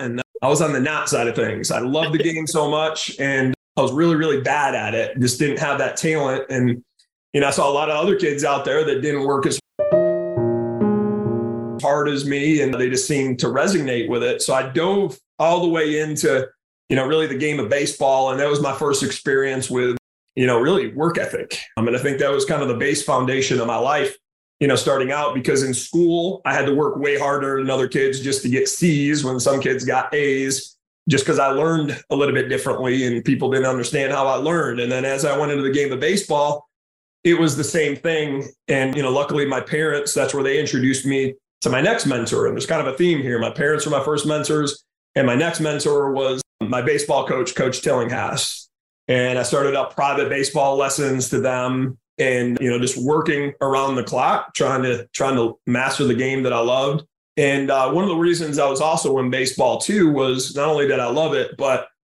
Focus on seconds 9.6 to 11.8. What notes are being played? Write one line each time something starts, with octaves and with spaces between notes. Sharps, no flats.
D5
F3 D#5
A#2
G#3
A#2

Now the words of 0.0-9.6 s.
And I was on the not side of things. I loved the game so much and I was really, really bad at it. Just didn't have that talent. And you know, I saw a lot of other kids out there that didn't work as